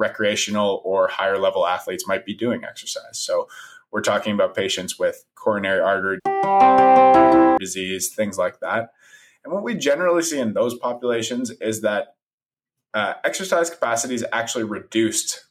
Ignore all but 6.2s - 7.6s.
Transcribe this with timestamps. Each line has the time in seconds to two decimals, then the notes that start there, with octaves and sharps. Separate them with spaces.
6.25 G4
6.43 G3
6.60 C4
6.78 G4
6.96 C4
7.14 E4
7.32 E4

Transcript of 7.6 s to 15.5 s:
disease, things like that. And what we generally see in those populations is that uh, exercise capacity is actually reduced